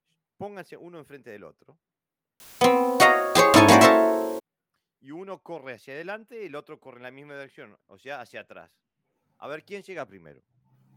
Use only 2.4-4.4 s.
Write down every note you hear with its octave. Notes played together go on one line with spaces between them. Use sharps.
B3 C4
F#4 C#5 D#5 F5 A#5
G4 G#4 C5 C#5
G#2 C#4 E4 A4 C#5 G#5
A#3 C#4 F#4 C5 D5
A4 A#4 C5 C#5 E5